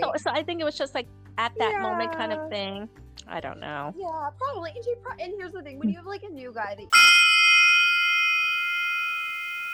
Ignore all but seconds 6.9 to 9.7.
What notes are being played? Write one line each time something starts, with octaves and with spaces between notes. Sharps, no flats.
E6 F6 C7 D#7